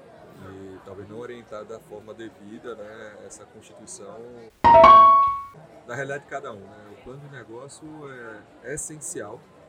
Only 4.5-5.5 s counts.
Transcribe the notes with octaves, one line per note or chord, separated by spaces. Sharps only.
A#5
E5
C#6